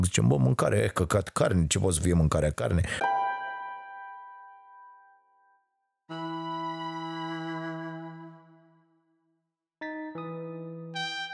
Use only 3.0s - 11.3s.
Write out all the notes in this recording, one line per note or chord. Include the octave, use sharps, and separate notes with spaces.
G5 B5
E3 B5
D#4 A6 B6
E3 D#6
G5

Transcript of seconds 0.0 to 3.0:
Zicem, bă, mâncare, e căcat, carne, ce poate să fie mâncarea carne?